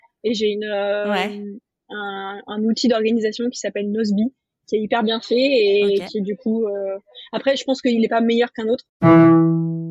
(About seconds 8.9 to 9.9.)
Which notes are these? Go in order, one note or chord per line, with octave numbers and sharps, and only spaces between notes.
E3